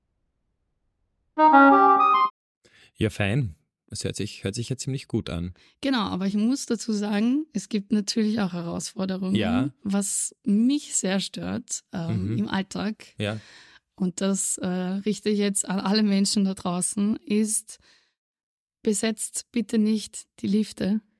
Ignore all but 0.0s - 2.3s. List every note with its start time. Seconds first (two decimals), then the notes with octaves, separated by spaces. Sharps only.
1.38 D#4
1.53 C#4
1.71 G4
1.88 G4
1.99 D#6
2.14 C6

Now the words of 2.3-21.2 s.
Ja, fein. Das hört sich, hört sich ja ziemlich gut an. Genau, aber ich muss dazu sagen, es gibt natürlich auch Herausforderungen, ja. was mich sehr stört ähm, mhm. im Alltag. Ja. Und das äh, richte ich jetzt an alle Menschen da draußen, ist, besetzt bitte nicht die Lifte,